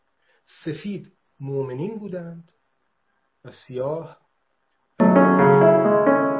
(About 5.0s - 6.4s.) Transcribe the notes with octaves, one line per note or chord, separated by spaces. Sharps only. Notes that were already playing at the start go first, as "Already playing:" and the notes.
Already playing: B2 F#3 A3
C#4
C#3
E4
G#3
C#4